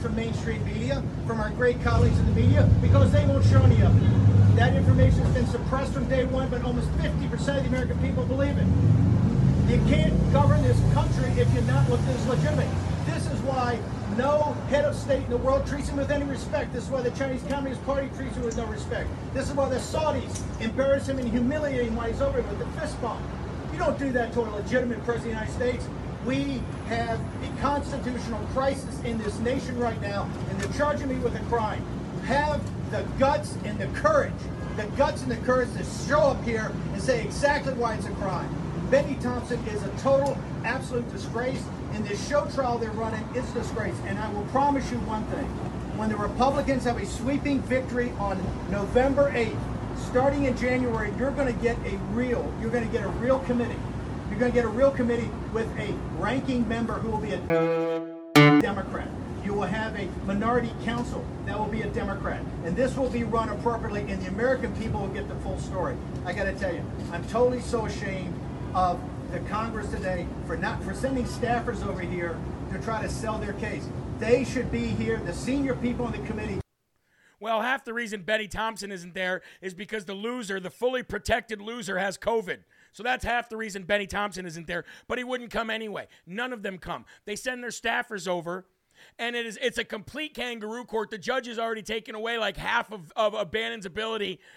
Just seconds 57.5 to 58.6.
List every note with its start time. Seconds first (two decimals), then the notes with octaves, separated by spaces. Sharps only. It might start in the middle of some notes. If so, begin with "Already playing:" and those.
Already playing: E3
58.36 D3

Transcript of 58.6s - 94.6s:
Democrat you will have a minority counsel that will be a Democrat. And this will be run appropriately, and the American people will get the full story. I got to tell you, I'm totally so ashamed of the Congress today for not for sending staffers over here to try to sell their case. They should be here, the senior people in the committee. Well, half the reason Bennie Thompson isn't there is because the loser, the fully protected loser, has COVID. So that's half the reason Bennie Thompson isn't there. But he wouldn't come anyway. None of them come. They send their staffers over and it is it's a complete kangaroo court. The judge has already taken away like half of, of, Bannon's ability